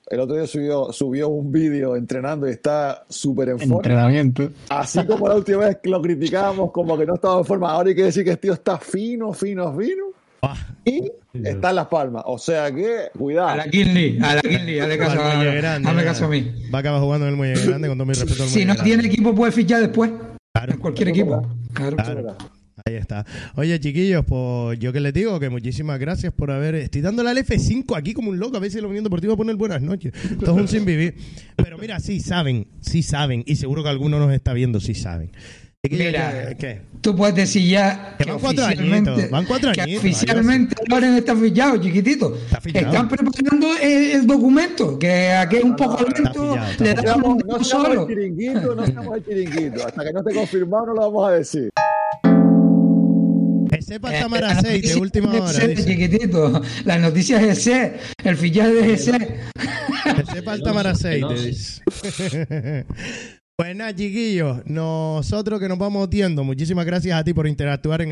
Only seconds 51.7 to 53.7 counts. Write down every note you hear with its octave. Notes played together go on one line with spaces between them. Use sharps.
D#5 G#5 A5
F3 A3 C4 C#4